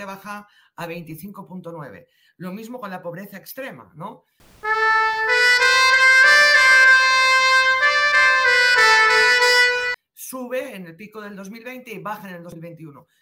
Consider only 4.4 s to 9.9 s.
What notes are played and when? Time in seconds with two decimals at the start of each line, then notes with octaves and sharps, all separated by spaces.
4.65 A4
5.28 B4
5.60 C5
5.92 C5
6.24 D5
6.55 C5
6.87 C5
7.82 D5
8.14 C5
8.45 B4
8.77 A4
9.09 B4
9.41 B4